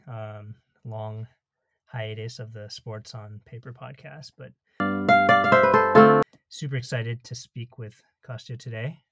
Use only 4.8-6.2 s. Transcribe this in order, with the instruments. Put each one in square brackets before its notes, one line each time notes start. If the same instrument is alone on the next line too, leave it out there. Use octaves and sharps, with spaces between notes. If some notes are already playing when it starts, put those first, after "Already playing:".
Already playing: [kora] G2 B3 D5 F5
F5
D5 F5
F5
C5 E5
B4
A4 C5
D3 A3 C4 F4 A4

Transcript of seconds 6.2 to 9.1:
super excited to speak with Kostya today.